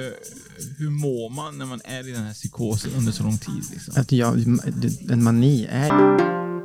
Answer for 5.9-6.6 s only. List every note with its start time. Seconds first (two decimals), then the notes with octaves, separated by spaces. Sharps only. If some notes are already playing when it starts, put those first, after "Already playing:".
Already playing: C3 G3 D4
5.99 G4
6.18 F3 F4